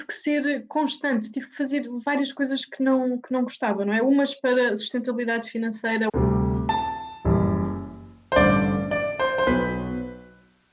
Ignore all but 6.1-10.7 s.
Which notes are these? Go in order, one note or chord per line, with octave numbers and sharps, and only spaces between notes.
D2 C3 G3
A5
F#1 F#2 E3 G3
C5
A1 G2 D3 D5
D5
C5
C5
B1 B2 F#3 B4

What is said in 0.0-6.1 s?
que ser constante, tive que fazer várias coisas que não, que não gostava, não é? Umas para sustentabilidade financeira,